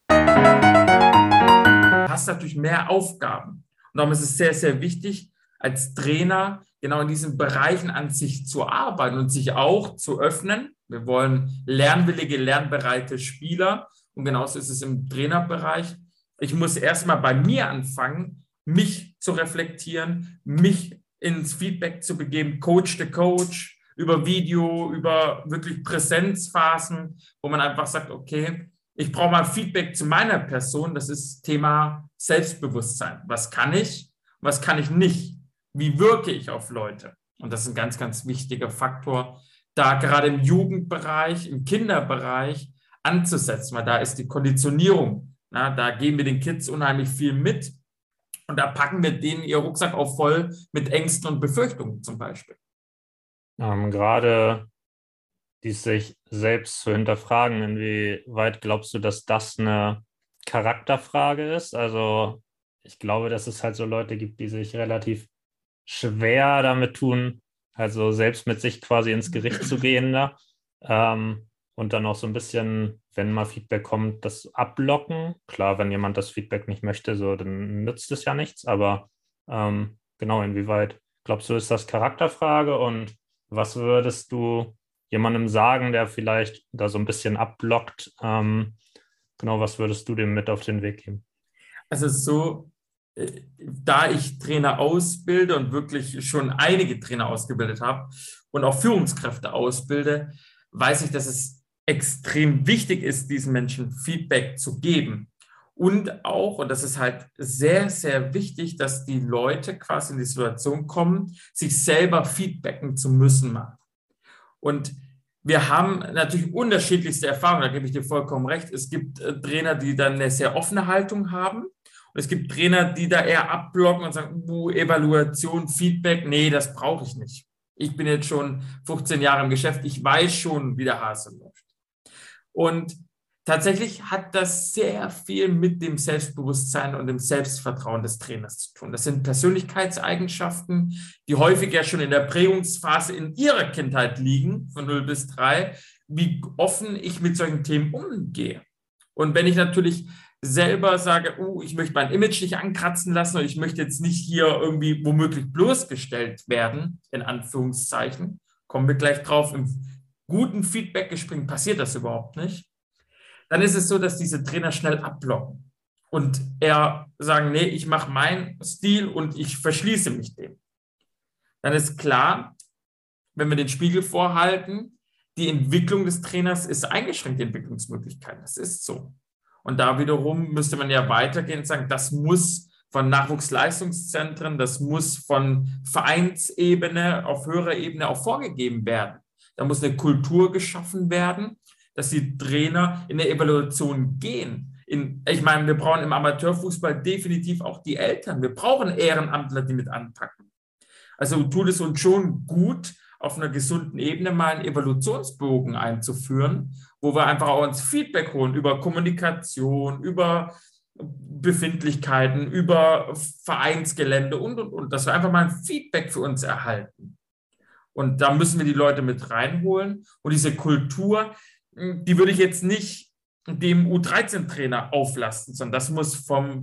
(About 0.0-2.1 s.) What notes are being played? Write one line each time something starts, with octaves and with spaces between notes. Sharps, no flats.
D#2 D#5
E5
C#3 G#3 B3
E5
G#2 F#5
E5
F#3 A#3 F#5
G#5
G#2 A#5
G#5
F#3 A#3
A#5
G#2 F#6
F#6
F#3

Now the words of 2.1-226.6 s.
hast natürlich mehr Aufgaben. Und darum ist es sehr, sehr wichtig, als Trainer genau in diesen Bereichen an sich zu arbeiten und sich auch zu öffnen. Wir wollen lernwillige, lernbereite Spieler und genauso ist es im Trainerbereich. Ich muss erstmal bei mir anfangen, mich zu reflektieren, mich ins Feedback zu begeben, Coach the Coach, über Video, über wirklich Präsenzphasen, wo man einfach sagt, okay, ich brauche mal Feedback zu meiner Person. Das ist Thema Selbstbewusstsein. Was kann ich? Was kann ich nicht? Wie wirke ich auf Leute? Und das ist ein ganz, ganz wichtiger Faktor, da gerade im Jugendbereich, im Kinderbereich anzusetzen, weil da ist die Konditionierung. Na, da geben wir den Kids unheimlich viel mit. Und da packen wir denen ihr Rucksack auch voll mit Ängsten und Befürchtungen zum Beispiel. Ähm, gerade dies sich selbst zu hinterfragen, inwieweit glaubst du, dass das eine Charakterfrage ist? Also ich glaube, dass es halt so Leute gibt, die sich relativ schwer damit tun, also selbst mit sich quasi ins Gericht zu gehen da. Ähm, und dann auch so ein bisschen, wenn mal Feedback kommt, das ablocken. Klar, wenn jemand das Feedback nicht möchte, so dann nützt es ja nichts. Aber ähm, genau, inwieweit glaubst du, ist das Charakterfrage und was würdest du jemandem sagen, der vielleicht da so ein bisschen abblockt? Ähm, genau, was würdest du dem mit auf den Weg geben? Also so, äh, da ich Trainer ausbilde und wirklich schon einige Trainer ausgebildet habe und auch Führungskräfte ausbilde, weiß ich, dass es extrem wichtig ist, diesen Menschen Feedback zu geben. Und auch, und das ist halt sehr, sehr wichtig, dass die Leute quasi in die Situation kommen, sich selber feedbacken zu müssen mal. Und wir haben natürlich unterschiedlichste Erfahrungen, da gebe ich dir vollkommen recht. Es gibt äh, Trainer, die dann eine sehr offene Haltung haben. Und es gibt Trainer, die da eher abblocken und sagen, uh, Evaluation, Feedback, nee, das brauche ich nicht. Ich bin jetzt schon 15 Jahre im Geschäft, ich weiß schon, wie der Hase läuft. Und Tatsächlich hat das sehr viel mit dem Selbstbewusstsein und dem Selbstvertrauen des Trainers zu tun. Das sind Persönlichkeitseigenschaften, die häufig ja schon in der Prägungsphase in ihrer Kindheit liegen, von 0 bis 3, wie offen ich mit solchen Themen umgehe. Und wenn ich natürlich selber sage, uh, ich möchte mein Image nicht ankratzen lassen und ich möchte jetzt nicht hier irgendwie womöglich bloßgestellt werden, in Anführungszeichen, kommen wir gleich drauf, im guten Feedback-Gespräch passiert das überhaupt nicht dann ist es so, dass diese Trainer schnell abblocken und eher sagen, nee, ich mache meinen Stil und ich verschließe mich dem. Dann ist klar, wenn wir den Spiegel vorhalten, die Entwicklung des Trainers ist eingeschränkte Entwicklungsmöglichkeiten. Das ist so. Und da wiederum müsste man ja weitergehen und sagen, das muss von Nachwuchsleistungszentren, das muss von Vereinsebene auf höherer Ebene auch vorgegeben werden. Da muss eine Kultur geschaffen werden, dass die Trainer in der Evaluation gehen. In, ich meine, wir brauchen im Amateurfußball definitiv auch die Eltern. Wir brauchen Ehrenamtler, die mit anpacken. Also tut es uns schon gut, auf einer gesunden Ebene mal einen Evolutionsbogen einzuführen, wo wir einfach auch uns Feedback holen über Kommunikation, über Befindlichkeiten, über Vereinsgelände und, und, und, dass wir einfach mal ein Feedback für uns erhalten. Und da müssen wir die Leute mit reinholen. Und diese Kultur, die würde ich jetzt nicht dem U13-Trainer auflasten, sondern das muss vom,